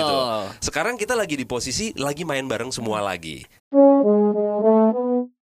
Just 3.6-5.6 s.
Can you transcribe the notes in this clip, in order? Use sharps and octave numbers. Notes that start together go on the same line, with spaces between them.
C#4
G#3
G#3
A3
B3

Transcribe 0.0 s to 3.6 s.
situ. Sekarang kita lagi di posisi lagi main bareng semua lagi.